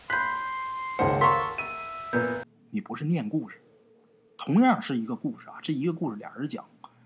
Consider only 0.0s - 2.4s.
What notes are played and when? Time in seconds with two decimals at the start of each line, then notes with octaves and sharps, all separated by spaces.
0.10 B5 C6 F#6 G6 B6
0.99 C#2 D#3 G#3 C5 F#5 A5
1.21 A4 A#4 F5 A#5 C6 C#6 B6
1.58 E5 D#7
2.13 A#2 B3 G6